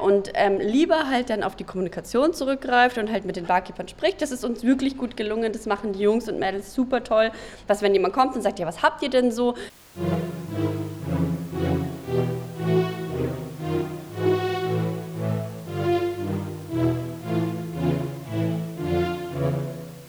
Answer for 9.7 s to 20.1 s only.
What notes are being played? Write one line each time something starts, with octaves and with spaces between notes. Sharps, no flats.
F#2 C#3 E3 F4
G#2 D#3 E4
F2 C#3 E3
F2 C#3 E3 F#4
E2 B2 G4
A2 E3 F#4
E2 C3 D#3
F#2 D#3 F4
G#2 E3 F#4
A2 E3
A2 E3
G2 D3 F4
G2 D#3
E2 B2 E4
A2 E3 F4
E2 C#3 E3 F4
A2 E3 E4
F2 D3 F4
E2 C#3 E3